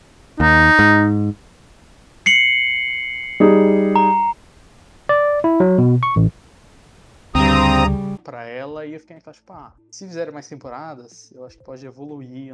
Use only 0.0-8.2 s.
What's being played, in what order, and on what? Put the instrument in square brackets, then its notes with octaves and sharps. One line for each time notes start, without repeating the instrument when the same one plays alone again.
[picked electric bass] D#2 [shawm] D#4
[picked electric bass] G#2
[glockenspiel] C7 C#7 F#7
[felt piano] G3 D#4 G#4
[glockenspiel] A#5
[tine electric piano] D5
E4
F#3
B2
C#6
A1
[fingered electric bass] D2 [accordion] G2 A#5 D#6 [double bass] C#3 G3 [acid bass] C4